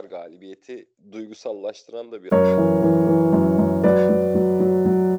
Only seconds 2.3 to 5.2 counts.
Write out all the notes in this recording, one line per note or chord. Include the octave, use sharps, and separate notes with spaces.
F#2 A#4 C#5
E3
E3
E3
F#2
F#2
F#3 B4 D5
F#3
F#3
F#3
F#3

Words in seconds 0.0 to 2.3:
galibiyeti duygusallaştıran da bir